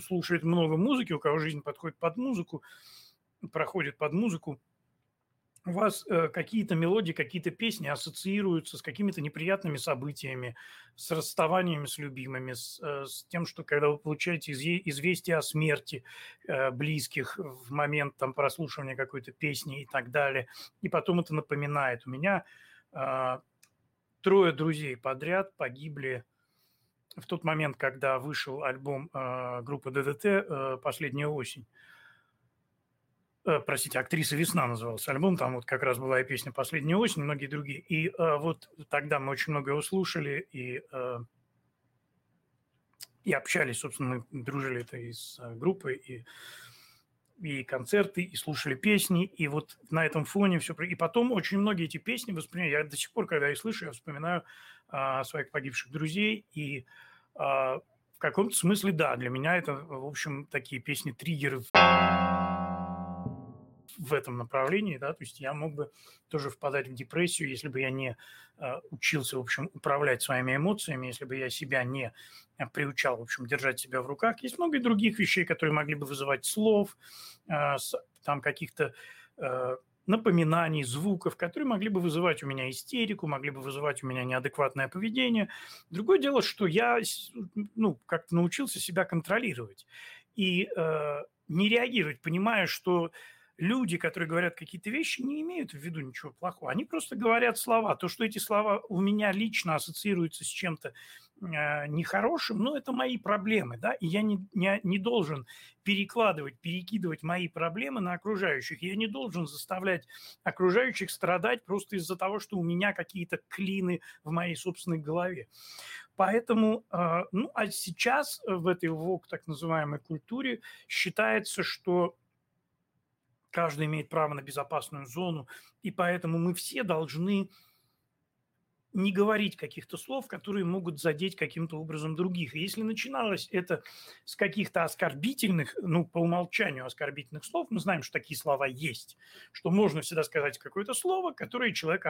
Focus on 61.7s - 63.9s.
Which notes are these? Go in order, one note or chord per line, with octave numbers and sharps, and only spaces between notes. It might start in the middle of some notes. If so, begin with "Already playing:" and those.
F2 F#3 C5 E5 F5 G#5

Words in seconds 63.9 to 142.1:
в этом направлении, да, то есть я мог бы тоже впадать в депрессию, если бы я не э, учился, в общем, управлять своими эмоциями, если бы я себя не э, приучал, в общем, держать себя в руках. Есть много других вещей, которые могли бы вызывать слов, э, там каких-то напоминаний, звуков, которые могли бы вызывать у меня истерику, могли бы вызывать у меня неадекватное поведение. Другое дело, что я ну, как-то научился себя контролировать и э, не реагировать, понимая, что люди, которые говорят какие-то вещи, не имеют в виду ничего плохого. Они просто говорят слова. То, что эти слова у меня лично ассоциируются с чем-то э, нехорошим, ну, это мои проблемы, да, и я не, не, не должен перекладывать, перекидывать мои проблемы на окружающих. Я не должен заставлять окружающих страдать просто из-за того, что у меня какие-то клины в моей собственной голове. Поэтому, э, ну, а сейчас в этой ВОК, так называемой культуре, считается, что каждый имеет право на безопасную зону, и поэтому мы все должны не говорить каких-то слов, которые могут задеть каким-то образом других. И если начиналось это с каких-то оскорбительных, ну, по умолчанию оскорбительных слов, мы знаем, что такие слова есть, что можно всегда сказать какое-то слово, которое человека